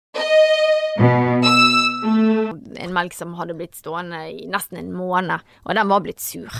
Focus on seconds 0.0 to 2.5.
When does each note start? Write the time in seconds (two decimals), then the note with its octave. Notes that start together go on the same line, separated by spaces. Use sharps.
0.16 D#5
0.99 B2
1.44 E6
2.03 A3